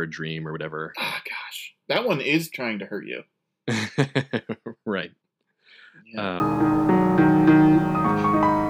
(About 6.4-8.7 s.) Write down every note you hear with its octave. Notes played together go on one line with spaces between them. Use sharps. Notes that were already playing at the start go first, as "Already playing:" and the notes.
Already playing: E1 E2 D#3 G#5 D#6
D#3
F#3
D#3
D#3
D#3
D#6
G#2 C#6
C#6
D#4
B5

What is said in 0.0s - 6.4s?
a Dream or whatever. Ah, gosh, that one is trying to hurt you. right. Yeah.